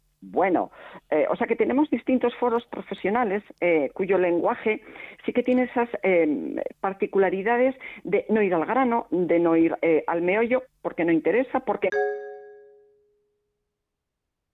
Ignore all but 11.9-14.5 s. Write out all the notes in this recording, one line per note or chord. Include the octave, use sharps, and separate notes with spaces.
G#4 C#5 F#5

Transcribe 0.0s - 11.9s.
bueno. Eh, o sea que tenemos distintos foros profesionales eh, cuyo lenguaje sí que tiene esas em, particularidades de no ir al grano, de no ir eh, al meollo, porque no interesa, porque